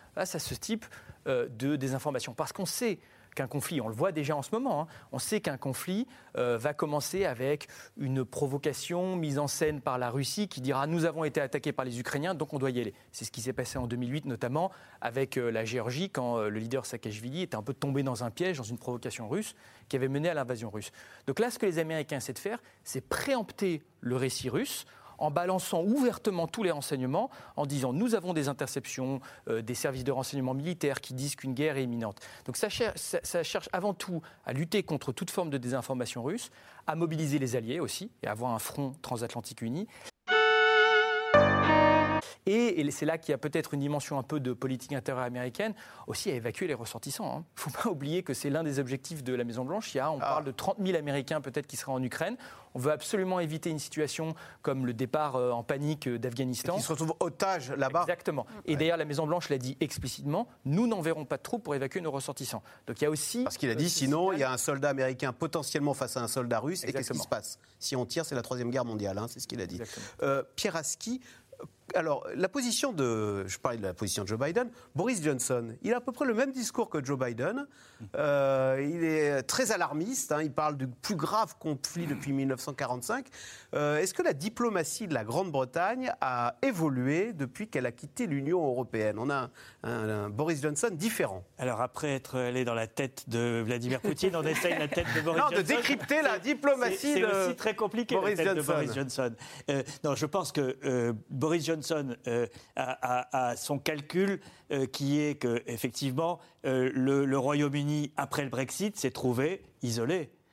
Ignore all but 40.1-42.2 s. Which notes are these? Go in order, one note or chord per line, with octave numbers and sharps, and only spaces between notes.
A4 F#5
G1 D5
D#4